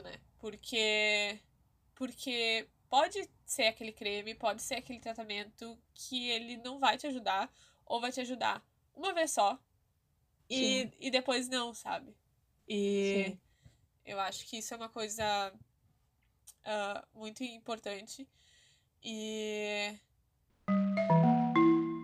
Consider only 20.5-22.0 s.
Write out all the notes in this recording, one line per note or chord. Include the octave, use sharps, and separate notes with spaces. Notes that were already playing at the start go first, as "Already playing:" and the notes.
G3
E5
E3
A#3
E4